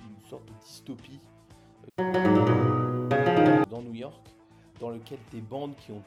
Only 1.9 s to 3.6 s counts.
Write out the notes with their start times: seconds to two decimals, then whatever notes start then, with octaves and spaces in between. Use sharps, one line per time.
1.98 F#3
2.14 F#3
2.25 G#2
2.35 A#2
2.47 B2
3.11 C#3
3.26 F3
3.37 D#3
3.46 C#3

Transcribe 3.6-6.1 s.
dans New York, dans lequel des bandes qui ont